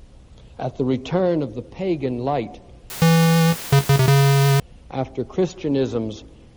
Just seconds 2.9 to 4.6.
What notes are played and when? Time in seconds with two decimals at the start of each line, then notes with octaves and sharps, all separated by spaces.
3.02 E3
3.72 C#3
3.89 C#3
3.99 C3
4.08 C#3